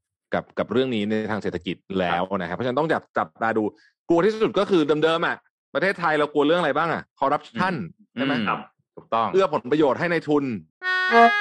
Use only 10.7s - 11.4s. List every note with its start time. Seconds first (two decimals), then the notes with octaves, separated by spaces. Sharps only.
10.84 F#4
11.11 A#3 G#4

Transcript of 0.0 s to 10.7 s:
กับกับเรื่องนี้ในทางเศรษฐกิจแล้วนะครับเพราะฉะนั้นต้องจับจับตาดูกลัวที่สุดก็คือเดิมๆอะประเทศไทยเรากลัวเรื่องอะไรบ้างอะคอร์รัปชันใช่ไหมอืครับถูกต้องเอื้อผลประโยชน์ให้ในทุน